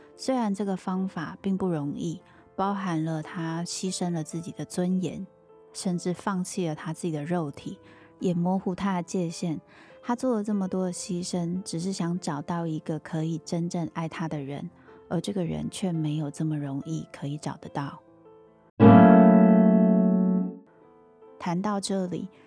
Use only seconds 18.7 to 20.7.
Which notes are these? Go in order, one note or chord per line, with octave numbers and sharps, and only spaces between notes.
F#3 A3 A#3 C#4 E4